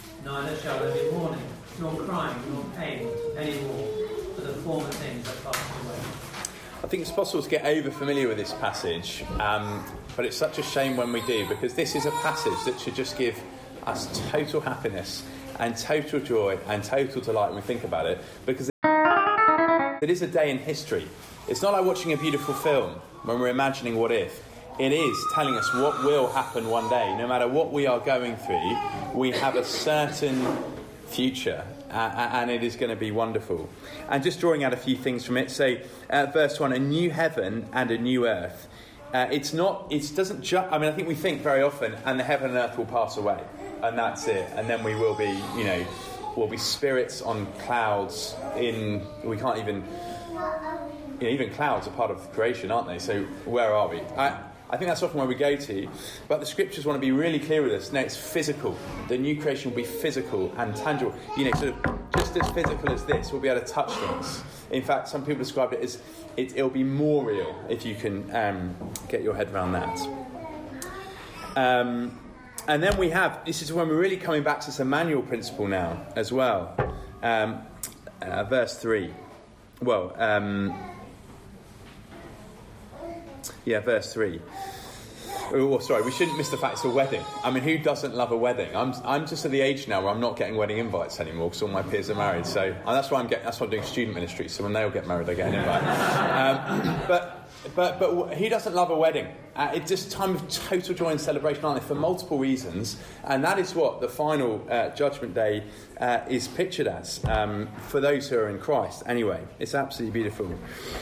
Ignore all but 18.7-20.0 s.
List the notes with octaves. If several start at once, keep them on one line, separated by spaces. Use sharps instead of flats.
D#4
F4
G#4
G4
G#4
A4
D#4
E4
E4
C#4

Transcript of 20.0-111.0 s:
it is a day in history. It's not like watching a beautiful film when we're imagining what if. It is telling us what will happen one day. No matter what we are going through, we have a certain future uh, and it is going to be wonderful. And just drawing out a few things from it. So, uh, verse 1 a new heaven and a new earth. Uh, it's not, it doesn't just, I mean, I think we think very often, and the heaven and earth will pass away, and that's it, and then we will be, you know, we'll be spirits on clouds in, we can't even, you know, even clouds are part of creation, aren't they? So, where are we? I, I think that's often where we go to. But the scriptures want to be really clear with us. No, it's physical. The new creation will be physical and tangible. You know, sort of just as physical as this, we'll be able to touch things. In fact, some people describe it as it, will be more real if you can um, get your head around that. Um, and then we have this is when we're really coming back to this Emmanuel principle now as well. Um, uh, verse 3. Well, um, yeah, verse 3. Oh, sorry, we shouldn't miss the fact it's a wedding. I mean, who doesn't love a wedding? I'm, I'm just at the age now where I'm not getting wedding invites anymore because all my peers are married. So and that's why I'm getting, that's why I'm doing student ministry. So when they all get married, I get an invite. Um, but but but who doesn't love a wedding? Uh, it's just time of total joy and celebration, aren't they? For multiple reasons, and that is what the final uh, judgment day uh, is pictured as um, for those who are in Christ. Anyway, it's absolutely beautiful.